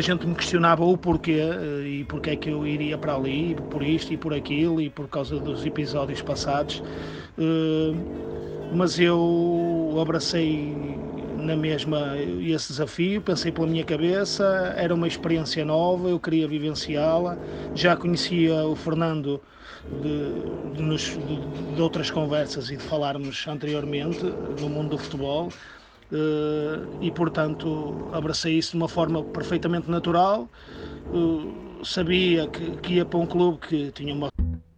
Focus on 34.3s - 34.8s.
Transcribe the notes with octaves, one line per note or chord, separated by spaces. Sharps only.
E2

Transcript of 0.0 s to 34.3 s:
gente me questionava o porquê eh, e porque é que eu iria para ali, por isto e por aquilo, e por causa dos episódios passados. Eh, mas eu abracei na mesma esse desafio, pensei pela minha cabeça, era uma experiência nova, eu queria vivenciá-la. Já conhecia o Fernando de, de, de, de, outras conversas e de falarmos anteriormente no mundo do futebol. Uh, e portanto abracei isso de uma forma perfeitamente natural. Uh, sabia que, que, ia para um clube que tinha uma